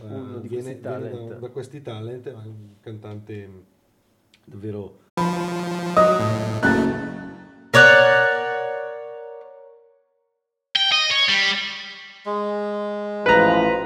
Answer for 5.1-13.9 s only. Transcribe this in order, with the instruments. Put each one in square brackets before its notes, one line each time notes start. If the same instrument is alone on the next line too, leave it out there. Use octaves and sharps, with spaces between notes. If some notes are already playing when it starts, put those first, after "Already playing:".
[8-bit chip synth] F3 [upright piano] B5
[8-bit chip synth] F#3 [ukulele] D#5 [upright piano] D#6
[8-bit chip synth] A2
[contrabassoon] F#1 [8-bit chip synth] A3 [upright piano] F#6 A6
[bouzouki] A#4 C#5 D5 F#5
[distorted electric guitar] G5
D#5
C#5
G3
[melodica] G#3
[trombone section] A1 F3 [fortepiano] B4 A#5